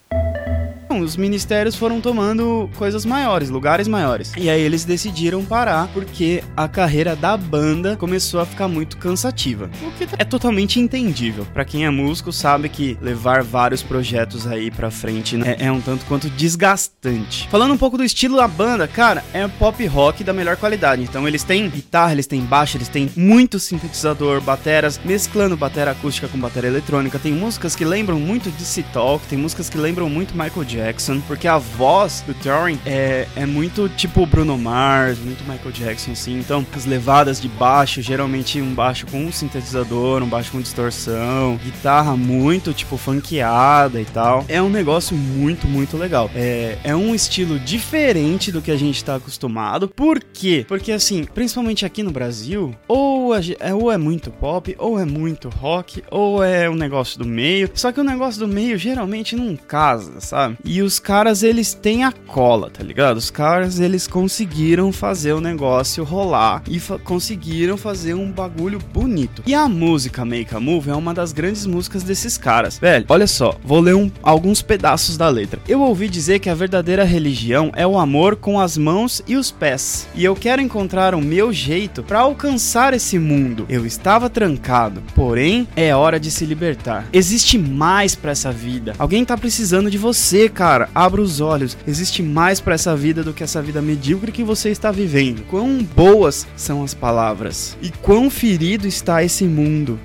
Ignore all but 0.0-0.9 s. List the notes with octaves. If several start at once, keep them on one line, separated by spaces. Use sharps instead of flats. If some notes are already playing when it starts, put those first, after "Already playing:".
E2 E5
D5
E2 E5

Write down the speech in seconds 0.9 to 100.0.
Os ministérios foram tomando coisas maiores, lugares maiores. E aí eles decidiram parar porque a carreira da banda começou a ficar muito cansativa. O que é totalmente entendível. Para quem é músico sabe que levar vários projetos aí para frente né, é um tanto quanto desgastante. Falando um pouco do estilo da banda, cara, é pop rock da melhor qualidade. Então eles têm guitarra, eles têm baixo, eles têm muito sintetizador, bateras, mesclando bateria acústica com bateria eletrônica. Tem músicas que lembram muito de C tem músicas que lembram muito Michael Jackson, porque a voz do Thorin é, é muito tipo Bruno Mars, muito Michael Jackson, assim. Então as levadas de baixo, geralmente um baixo com um sintetizador, um baixo com distorção, guitarra muito tipo funkeada e tal. É um negócio muito, muito legal. É, é um estilo diferente do que a gente tá acostumado Por quê? Porque assim, principalmente aqui no Brasil, ou é, ou é muito pop, ou é muito rock, ou é um negócio do meio. Só que o negócio do meio geralmente não casa, sabe? E os caras, eles têm a cola, tá ligado? Os caras, eles conseguiram fazer o negócio rolar e fa conseguiram fazer um bagulho bonito. E a música Make a Move é uma das grandes músicas desses caras. Velho, olha só, vou ler um, alguns pedaços da letra. Eu ouvi dizer que a verdadeira religião é o amor com as mãos e os pés. E eu quero encontrar o meu jeito para alcançar esse mundo. Eu estava trancado, porém é hora de se libertar. Existe mais para essa vida. Alguém tá precisando de você, cara. Abra os olhos. Existe mais para essa vida do que essa vida medíocre que você está vivendo. Quão boas são as palavras e quão ferido está esse mundo.